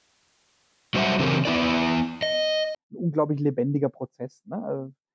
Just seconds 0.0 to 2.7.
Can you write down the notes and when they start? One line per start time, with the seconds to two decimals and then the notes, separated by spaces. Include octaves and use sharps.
0.95 F#3 G3 C5 D#5 E5 F#5
1.19 C#3 E3 C4 G4 A4 A#4
1.45 B3 E4 D5
2.22 D#5